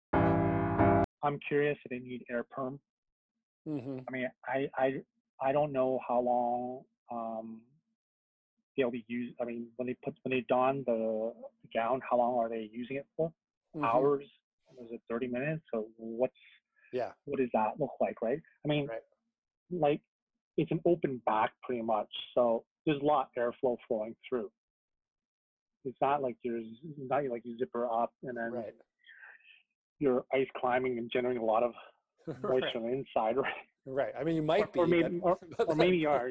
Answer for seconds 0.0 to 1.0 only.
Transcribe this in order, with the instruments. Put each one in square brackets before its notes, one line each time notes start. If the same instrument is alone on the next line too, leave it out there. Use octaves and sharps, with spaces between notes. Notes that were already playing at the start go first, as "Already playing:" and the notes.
[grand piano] A1 G2 E3
A1 G2 E3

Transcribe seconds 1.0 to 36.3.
i'm curious if they need air perm mm-hmm. i mean i i i don't know how long um, they'll be used. I mean, when they put when they don the, gown, how long are they using it for? Mm-hmm. Hours? Was it thirty minutes? So what's yeah? What does that look like, right? I mean, right. like it's an open back pretty much, so there's a lot of airflow flowing through. It's not like there's not like you zip her up and then right. You're ice climbing and generating a lot of moisture the inside, right? Right. I mean, you might or, be, maybe, or, or, maybe you are.